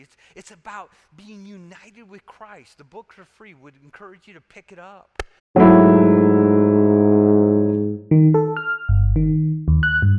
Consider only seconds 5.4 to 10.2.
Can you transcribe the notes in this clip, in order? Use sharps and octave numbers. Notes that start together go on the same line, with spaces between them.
G#2 F#3 A3 E4
D#3
A4
F6
G1
D#3
D#2
F#6
G2